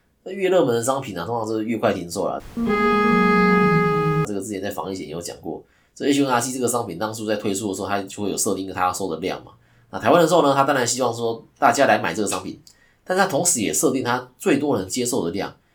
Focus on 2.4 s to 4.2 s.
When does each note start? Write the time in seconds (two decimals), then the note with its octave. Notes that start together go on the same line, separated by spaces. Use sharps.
2.57 A#3
2.67 G#3 G#4
2.79 A#3
2.92 G#3
3.04 A#3
3.11 F#3
3.18 G#3
3.34 F#3
3.50 F#3
3.62 D#3
3.67 E3
3.92 D#3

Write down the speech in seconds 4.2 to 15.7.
这个之前在防疫险也有讲过。这 HNRC 这个商品当初在推出的时候，它就会有设定一个它要收的量嘛。那台湾人寿呢，它当然希望说大家来买这个商品，但它同时也设定它最多人接受的量。